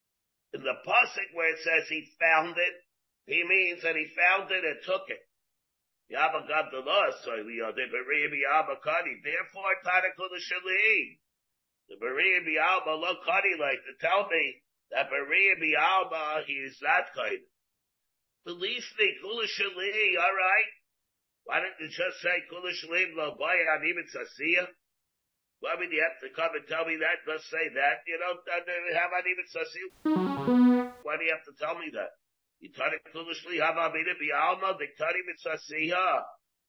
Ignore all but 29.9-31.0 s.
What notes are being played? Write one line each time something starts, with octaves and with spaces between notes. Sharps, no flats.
D#4
F#3
C#4
C#3
B3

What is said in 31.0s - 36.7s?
Why do you have to tell me that? You tell it Kulish Li Havamina Bialma, Diktari Mitzasiya.